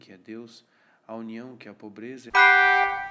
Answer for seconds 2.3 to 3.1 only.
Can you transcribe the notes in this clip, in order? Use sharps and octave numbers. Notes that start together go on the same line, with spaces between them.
G4 F#5 G5 B5 F#6 C7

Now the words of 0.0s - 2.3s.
que é Deus, a união que a pobreza